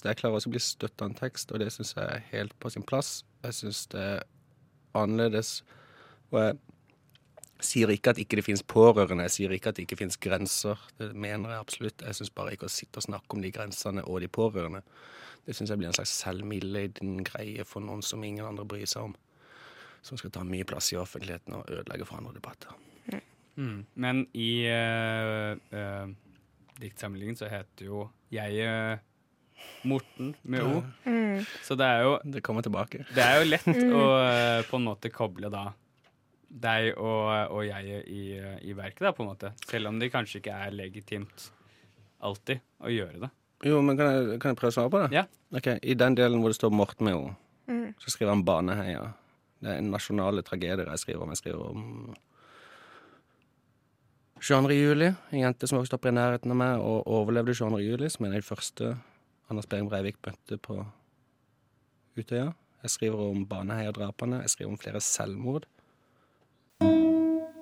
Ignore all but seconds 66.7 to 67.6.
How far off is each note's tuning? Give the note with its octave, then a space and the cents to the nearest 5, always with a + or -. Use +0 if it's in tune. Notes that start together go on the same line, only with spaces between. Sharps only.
E4 -40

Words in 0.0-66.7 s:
Jeg klarer også å bli støtt av en tekst, og det syns jeg er helt på sin plass. Jeg syns det er annerledes. Og jeg sier ikke at ikke det finnes pårørende, jeg sier ikke at det ikke finnes grenser. Det mener jeg absolutt. Jeg syns bare ikke å sitte og snakke om de grensene og de pårørende. Det syns jeg blir en slags selvmildleden greie for noen som ingen andre bryr seg om. Som skal ta mye plass i offentligheten og ødelegge for andre debatter. Mm. Men i uh, uh, diktsamlingen så heter jo jeg uh, Morten med O. Mm. Så det er jo Det kommer tilbake. Det er jo lett Mm. å uh, på en måte koble da deg og, og jeg i, i verket, da, på en måte. Selv om det kanskje ikke er legitimt alltid å gjøre det. Jo, men kan jeg, kan jeg prøve å svare på det? Ja. Ok, I den delen hvor det står Morten med henne, Mm. så skriver han Baneheia. Det er nasjonale tragedier jeg skriver om. Jeg skriver om 22. juli, en jente som vokste opp i nærheten av meg og overlevde 22. juli, som er den første Anders Behring Breivik møtte på Utøya. Jeg skriver om Baneheia-drapene. Jeg skriver om flere selvmord.